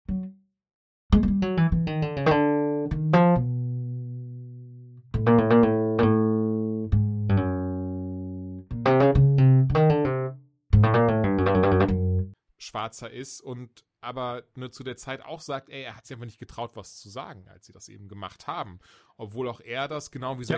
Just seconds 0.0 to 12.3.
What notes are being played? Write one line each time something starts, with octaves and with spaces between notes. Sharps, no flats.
F#3
G#3
G#3
G3
F#3
E3
E3
D#3
D3
C#3
D#3
D3
D#3
F3
B2
A2
A#2
A2
A#2
A2
A#2
A2
G#2
G2
F#2
A#2
C3
C#3
C#3
C3
D3
D#3
D3
C3
G#2
A2
A#2
A2
G2
F#2
G2
F#2
G2
F#2
G2
F#2